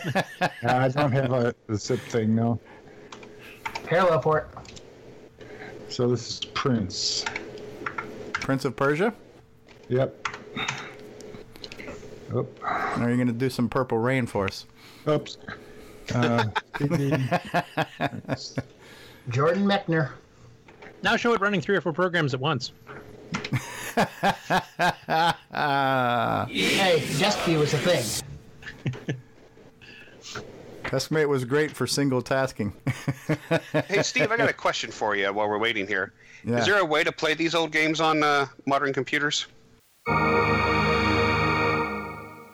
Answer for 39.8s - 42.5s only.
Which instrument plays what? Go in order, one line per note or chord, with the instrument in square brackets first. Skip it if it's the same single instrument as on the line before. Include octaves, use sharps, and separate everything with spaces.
[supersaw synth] D#2 G#2 A#4 D6 D#6 C#7